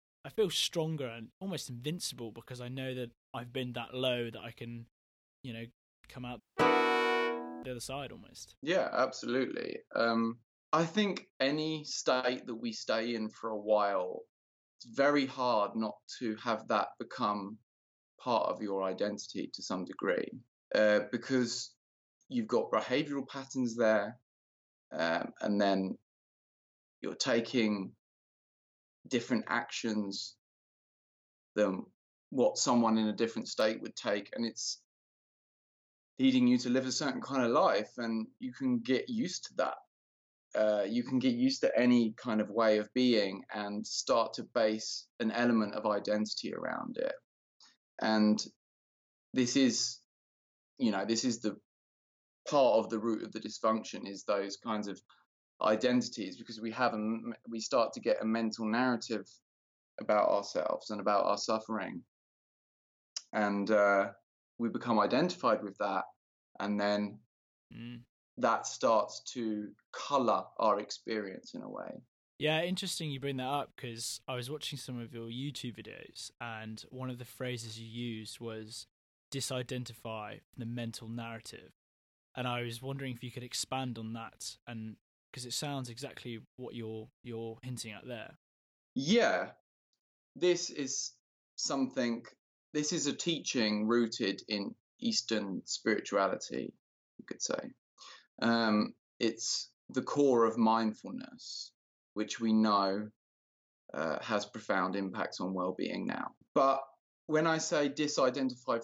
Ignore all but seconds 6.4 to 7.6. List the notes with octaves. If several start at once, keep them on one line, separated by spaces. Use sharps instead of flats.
B3 D4 E4 F#4 A#4 E5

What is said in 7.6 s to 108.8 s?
the other side almost. Yeah, absolutely. Um, I think any state that we stay in for a while, it's very hard not to have that become part of your identity to some degree uh, because you've got behavioral patterns there um, and then you're taking different actions than what someone in a different state would take and it's leading you to live a certain kind of life, and you can get used to that. Uh, you can get used to any kind of way of being and start to base an element of identity around it. and this is you know this is the part of the root of the dysfunction is those kinds of identities because we have a, we start to get a mental narrative about ourselves and about our suffering and uh, we become identified with that and then mm. that starts to color our experience in a way yeah, interesting you bring that up because I was watching some of your YouTube videos and one of the phrases you used was disidentify the mental narrative. And I was wondering if you could expand on that and because it sounds exactly what you're you're hinting at there. Yeah. This is something this is a teaching rooted in Eastern spirituality, you could say. Um, it's the core of mindfulness which we know uh, has profound impacts on well-being now. But when I say disidentify